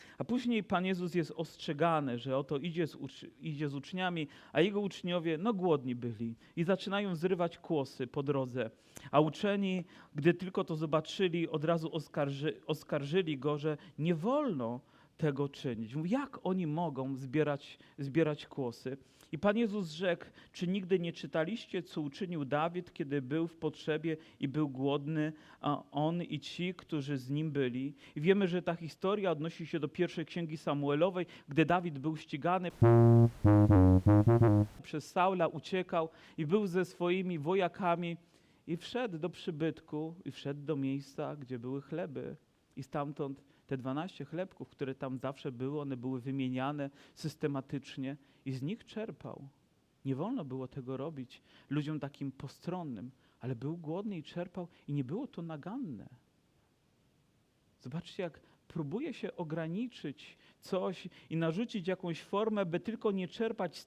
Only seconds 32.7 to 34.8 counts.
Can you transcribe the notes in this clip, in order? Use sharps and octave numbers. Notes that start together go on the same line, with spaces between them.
A#2
G#2
G#2
F#2
G#2
A#2
A#2
G#2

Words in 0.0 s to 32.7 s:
A później Pan Jezus jest ostrzegany, że oto idzie z, idzie z uczniami, a jego uczniowie no głodni byli i zaczynają zrywać kłosy po drodze. A uczeni, gdy tylko to zobaczyli, od razu oskarży, oskarżyli go, że nie wolno tego czynić. Mówi, Jak oni mogą zbierać, zbierać kłosy? I Pan Jezus rzekł, czy nigdy nie czytaliście, co uczynił Dawid, kiedy był w potrzebie i był głodny, a on i ci, którzy z nim byli? I wiemy, że ta historia odnosi się do pierwszej księgi Samuelowej, gdy Dawid był ścigany